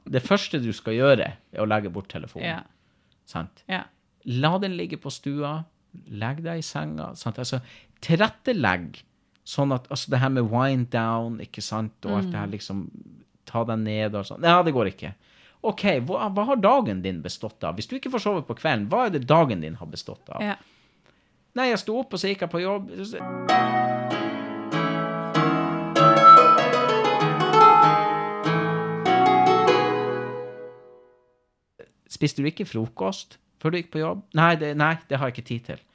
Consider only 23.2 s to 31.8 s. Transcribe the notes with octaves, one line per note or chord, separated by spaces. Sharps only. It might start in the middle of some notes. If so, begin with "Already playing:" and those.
Already playing: B2 F#3 C#4
B2 A3 E4 D#5 F#5
A2 G#3 C#4 E4
G#2 E3 A3 C#4 E4
E2 D#3 G#3 C#4 E4
D#3 A3 E4 C#5 E5
C#5 E5
B4 D#5
C#3 G#3 B3 C#5 E5
B4 D#5
A4 C#5
G#4 B4
E2 D#3 A3 G#4
F#4
A4
G#4
D#3 G#3 D#4
A2 E3 A3 D#4
B2 F#3 C#4 E4 F#4
G#4
F#4 A4
B2 G#3 D#4 G#4 B4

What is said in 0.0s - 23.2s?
Det første du skal gjøre, er å legge bort telefonen. Ja. Sant? Ja. La den ligge på stua. Legg deg i senga. Sant? Altså, tilrettelegg sånn at altså, det her med wind down, ikke sant, og alt det her liksom Ta deg ned og sånn. Ja, det går ikke. OK, hva, hva har dagen din bestått av? Hvis du ikke får sove på kvelden, hva er det dagen din har bestått av? Ja. Nei, jeg sto opp, og så gikk jeg på jobb.